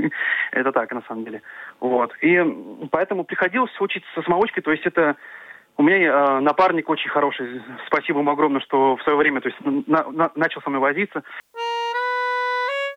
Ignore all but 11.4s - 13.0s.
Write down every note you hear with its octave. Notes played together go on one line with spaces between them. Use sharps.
A#4
B4
C#5